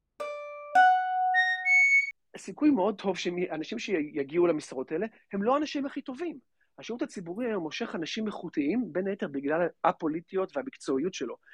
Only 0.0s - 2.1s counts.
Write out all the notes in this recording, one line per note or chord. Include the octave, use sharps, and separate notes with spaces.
D5
F#5
A#6
C#7